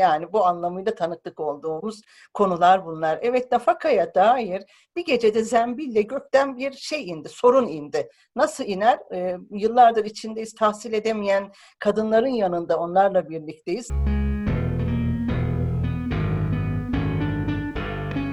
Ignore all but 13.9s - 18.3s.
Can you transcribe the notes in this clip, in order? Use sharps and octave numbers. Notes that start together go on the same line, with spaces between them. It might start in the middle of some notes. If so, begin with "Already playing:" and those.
Already playing: C#2 C#3
G#3
F1 E2 B2 A3
A3
A#3
F1 E2 B2 B3
B3
G#1 F#2 D3
B3
G#1 F#2 D3 C#4
D4
D4
G1 G2 D3
C#4